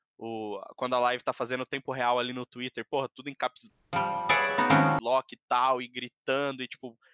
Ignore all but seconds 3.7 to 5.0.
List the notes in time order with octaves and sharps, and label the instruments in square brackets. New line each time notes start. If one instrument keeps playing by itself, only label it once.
[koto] F3 G3
G#4 B4 C#5 D5 E5 F#5
B3 D#4 F#4
D#3 F3 G#3 C4 C#4 F#4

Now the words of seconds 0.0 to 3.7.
o, quando a live tá fazendo tempo real ali no Twitter, porra, tudo em caps